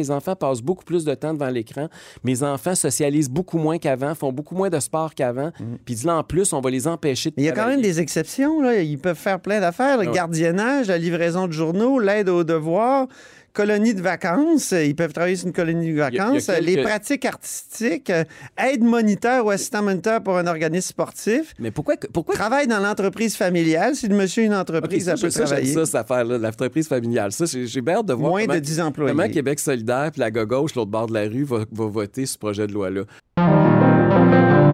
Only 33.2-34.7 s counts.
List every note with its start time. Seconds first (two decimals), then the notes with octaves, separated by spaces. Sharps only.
33.37 F3
33.47 D#3 G3
33.65 A#2
33.81 C4
33.99 A#2
34.10 G3
34.16 F3 C4
34.32 C4
34.50 D3 G3